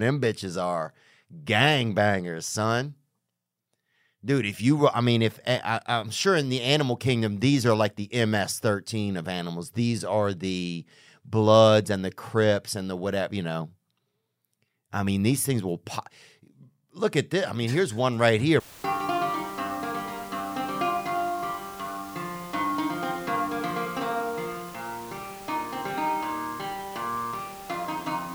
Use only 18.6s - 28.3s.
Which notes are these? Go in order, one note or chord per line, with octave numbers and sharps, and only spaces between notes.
G2 G4
G4
F4
G3
D#4
G2 C4
A#3
G3
A#3
G2 C4
C4
G3
F4
G2 F4
G3
G2
F3
G2 D#4
D#4
F3
C4
G2 A#3
A#3
F3
A#3
C4
G2 A#3
F3
A#2
G3
A#2 D#4
C4
G3
D#4
A#2
G3
A#2
G3
F2 F4
D#4
F2 D#4